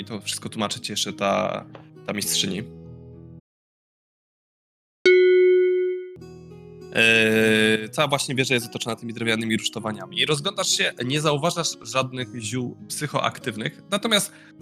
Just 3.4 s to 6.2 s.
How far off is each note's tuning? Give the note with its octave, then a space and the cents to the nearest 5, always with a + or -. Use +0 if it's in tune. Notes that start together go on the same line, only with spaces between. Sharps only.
F#4 -20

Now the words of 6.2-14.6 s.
Eee, cała właśnie wieża jest otoczona tymi drewnianymi rusztowaniami. Rozglądasz się, nie zauważasz żadnych ziół psychoaktywnych, natomiast